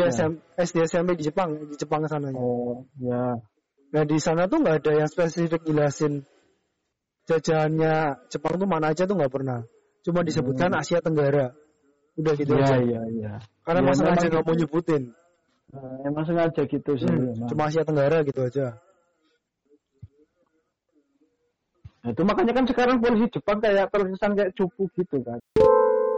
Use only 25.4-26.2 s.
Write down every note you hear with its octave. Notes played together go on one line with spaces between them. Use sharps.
A4 B4 C5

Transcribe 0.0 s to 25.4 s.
SM, SD SMP di Jepang di Jepang sananya. Oh ya. Nah di sana tuh nggak ada yang spesifik jelasin jajahannya Jepang tuh mana aja tuh nggak pernah. Cuma disebutkan Hmm. Asia Tenggara. Udah gitu Iya aja. iya iya. Karena Ya, masalah aja nggak mau gitu. nyebutin. Nah, emang sengaja gitu sih. Hmm, cuma Asia Tenggara gitu aja. Nah, itu makanya kan sekarang polisi Jepang kayak terkesan kayak cupu gitu kan.